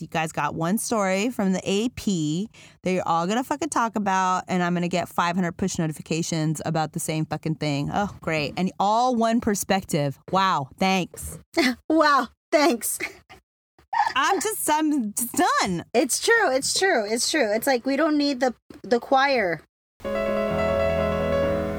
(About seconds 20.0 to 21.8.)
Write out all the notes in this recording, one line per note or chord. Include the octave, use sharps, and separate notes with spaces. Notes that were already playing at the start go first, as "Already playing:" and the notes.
G#3 C#5
E5
G#3 C#5
E5
E2 C#5
E5
C#5
E2
E5
C#5
G#3 E5
C#5
B3 E5
C#5
G#2